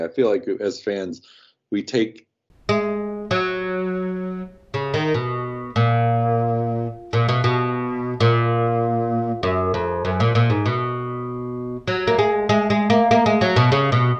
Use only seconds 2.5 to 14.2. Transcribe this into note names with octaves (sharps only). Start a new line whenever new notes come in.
G#3
F#3
C#3
D#3
B2
A#2
A#2
B2
B2
A#2
F#2
F2
F#2
A#2
A#2
G#2
B2
F#3
A#3
G#3
G#3
G#3
A#3
A#3
G#3
F#3
B2
C#3
B2